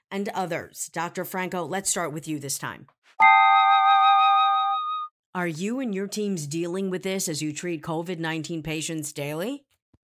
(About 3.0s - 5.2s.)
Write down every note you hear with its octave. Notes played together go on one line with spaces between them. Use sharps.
G5 A5 D#6 C7